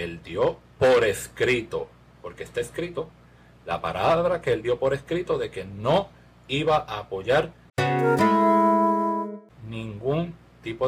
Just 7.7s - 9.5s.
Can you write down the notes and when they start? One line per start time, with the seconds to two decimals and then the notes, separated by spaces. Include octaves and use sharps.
7.78 C#3 B3 F#4
8.01 A#4
8.18 G#3 A3 E4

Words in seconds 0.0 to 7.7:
él dio por escrito, porque está escrito, la palabra que él dio por escrito de que no iba a apoyar